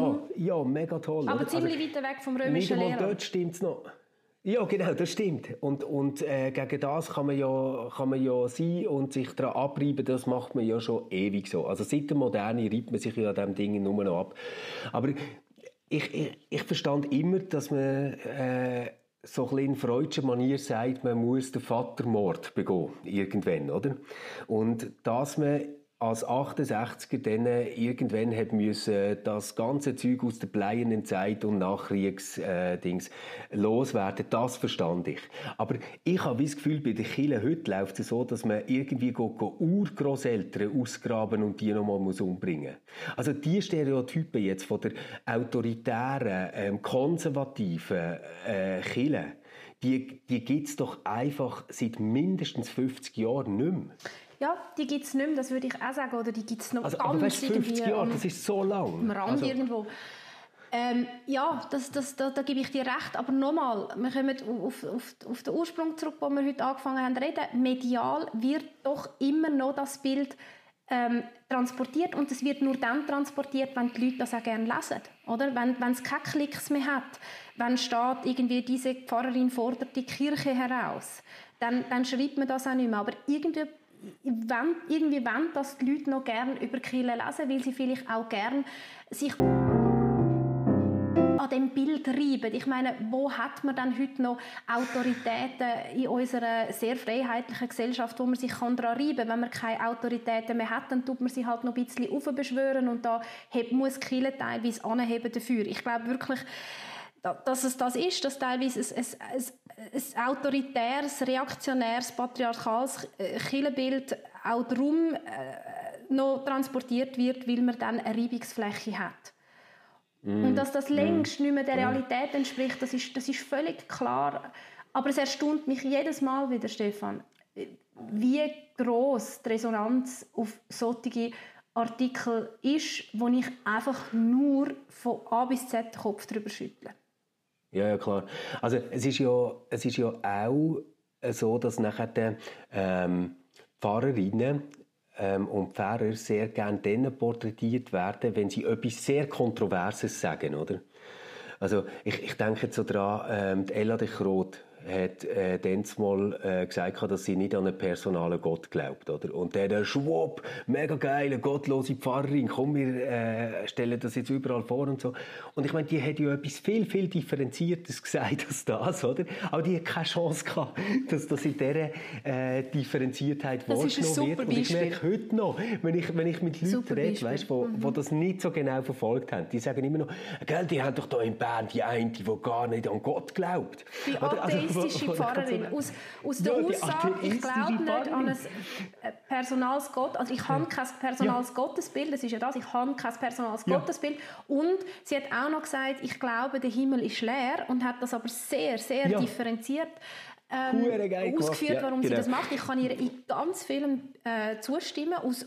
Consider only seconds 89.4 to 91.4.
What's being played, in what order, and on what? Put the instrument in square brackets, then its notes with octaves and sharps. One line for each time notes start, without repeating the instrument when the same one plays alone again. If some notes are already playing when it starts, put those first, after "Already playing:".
Already playing: [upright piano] C2 C3 F3 G#3 C4 G4
C2 C3 F3 A#3 G#4
G4
G4
C2 C3 E3 F4
G2 E3 G#3 C4
F3 C4 E4